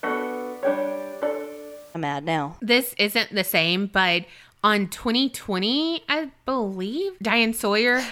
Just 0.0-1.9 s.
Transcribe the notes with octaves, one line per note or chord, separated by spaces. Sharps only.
B3 D4 F#4 A4
G3 D4 G4 C#5
D4 A4 D5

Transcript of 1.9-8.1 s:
of mad now. This isn't the same, but on 2020, I believe, Diane Sawyer,